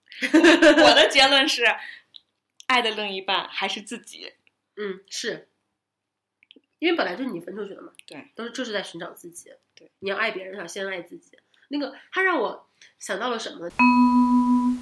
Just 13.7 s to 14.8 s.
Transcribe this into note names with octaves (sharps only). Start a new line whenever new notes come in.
B3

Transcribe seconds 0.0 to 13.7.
我的结论是，爱的另一半还是自己。嗯，是，因为本来就是你分出去的嘛。对，都是就是在寻找自己。对，你要爱别人，要先爱自己。那个他让我想到了什么呢？